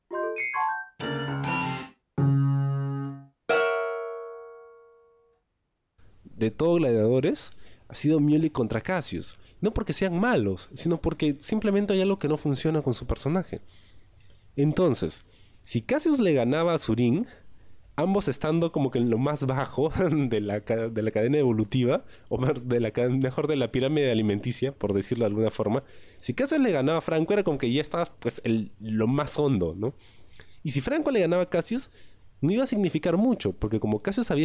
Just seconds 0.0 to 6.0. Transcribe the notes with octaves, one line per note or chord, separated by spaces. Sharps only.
F4 G4 D#5 C6 G6
A4
C7 C#7 D#7
F#5 A5 C6 C#6 G#6
G6
D2 C#3 A#3 D5
C#2 C#3
B1 F2 G5 B5
C4 G4
C#3
A#4 C#5 E5 F#5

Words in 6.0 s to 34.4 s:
de todos gladiadores ha sido Muley contra Cassius. No porque sean malos, sino porque simplemente hay algo que no funciona con su personaje. Entonces, si Cassius le ganaba a Surin, ambos estando como que en lo más bajo de la, de la cadena evolutiva, o de la, mejor de la pirámide alimenticia, por decirlo de alguna forma, si Cassius le ganaba a Franco era como que ya estabas pues el, lo más hondo, ¿no? Y si Franco le ganaba a Cassius, no iba a significar mucho, porque como Cassius había